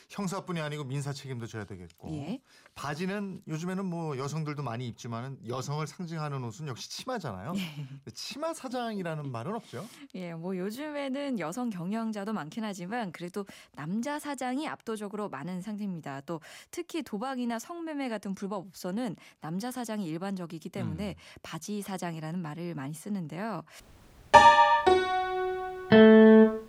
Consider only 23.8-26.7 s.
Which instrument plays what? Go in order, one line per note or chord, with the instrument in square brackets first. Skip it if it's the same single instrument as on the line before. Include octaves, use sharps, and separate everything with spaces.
[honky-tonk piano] D5 G#5 A#5
F#4
[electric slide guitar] A3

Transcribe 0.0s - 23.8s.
형사뿐이 아니고 민사 책임도 져야 되겠고. 예. 바지는 요즘에는 뭐 여성들도 많이 입지만은 여성을 상징하는 옷은 역시 치마잖아요. 네. 근데 치마 사장이라는 말은 없죠. 예, 뭐 요즘에는 여성 경영자도 많긴 하지만 그래도 남자 사장이 압도적으로 많은 상태입니다. 또 특히 도박이나 성매매 같은 불법 업소는 남자 사장이 일반적이기 때문에 바지 사장이라는 말을 많이 쓰는데요.